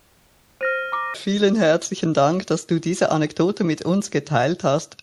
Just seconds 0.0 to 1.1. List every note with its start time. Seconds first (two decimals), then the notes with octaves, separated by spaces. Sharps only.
0.61 C5 F6 A#6 D#7
0.92 A#5 D6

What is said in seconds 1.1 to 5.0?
Vielen herzlichen Dank, dass du diese Anekdote mit uns geteilt hast.